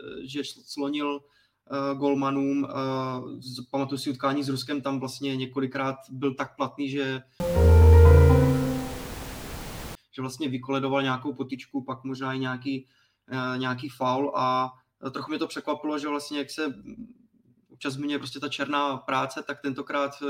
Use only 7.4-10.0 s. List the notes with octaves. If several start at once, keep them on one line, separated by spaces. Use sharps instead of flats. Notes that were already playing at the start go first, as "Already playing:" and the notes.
Already playing: F3
E2 A#4
A4
E2 A#4
A#4
C#3 B4
B4
C4 B4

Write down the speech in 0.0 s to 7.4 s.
že slonil golmanům, pamatuju si utkání s Ruskem, tam vlastně několikrát byl tak platný, že,